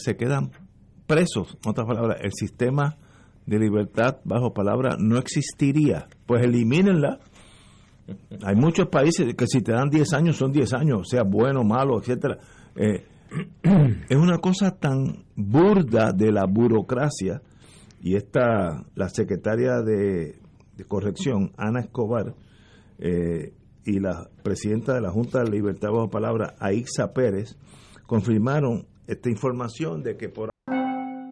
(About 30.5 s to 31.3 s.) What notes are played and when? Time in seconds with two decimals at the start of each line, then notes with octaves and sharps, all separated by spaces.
30.68 C4 F#5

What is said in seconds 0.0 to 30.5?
se quedan presos. En otras palabras, el sistema de libertad bajo palabra no existiría. Pues elimínenla. Hay muchos países que si te dan 10 años son 10 años, sea bueno, malo, etcétera. Eh, es una cosa tan burda de la burocracia y esta la secretaria de, corrección Ana Escobar eh, y la presidenta de la Junta de Libertad bajo palabra Aixa Pérez confirmaron esta información de que por